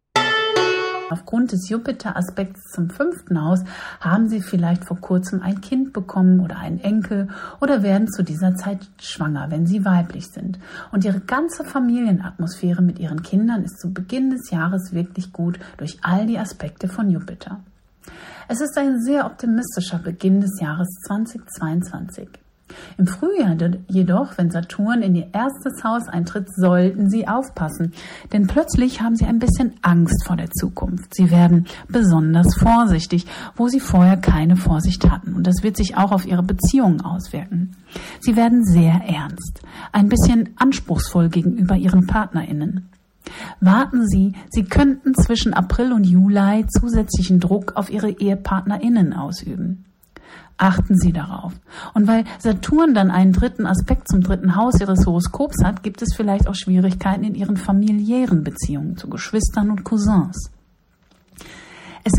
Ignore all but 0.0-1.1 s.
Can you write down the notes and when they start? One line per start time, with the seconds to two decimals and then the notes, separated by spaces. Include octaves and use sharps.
0.16 A4
0.56 F#4